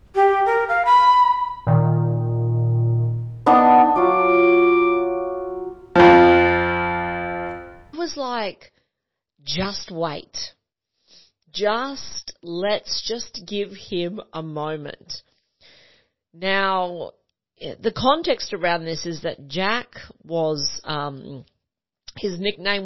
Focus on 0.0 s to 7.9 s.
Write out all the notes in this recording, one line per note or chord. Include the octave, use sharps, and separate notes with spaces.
G4
A#4
F5
B5
A#2 D#3
B3 D4 D#4
F#3 F4 F#4 D6
F2 F3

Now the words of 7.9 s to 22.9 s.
was like, just wait. Just, let's just give him a moment. Now, the context around this is that Jack was, um, his nickname